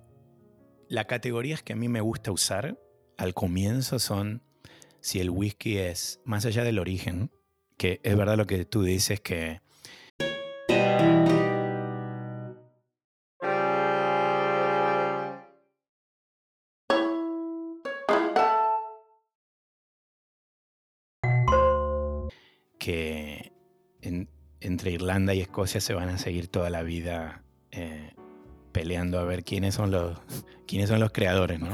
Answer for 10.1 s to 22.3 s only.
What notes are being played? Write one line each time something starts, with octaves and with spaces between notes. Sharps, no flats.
C#5
B2 G3 C5 D#5
E3
D#4 G4
C#3 F3 G3 G#4 C5
E4 C#5
C#5
G#3 C#4 E4 F4 F5
A4 E5 F#5 A5
B2 F#5
D2 C5 C6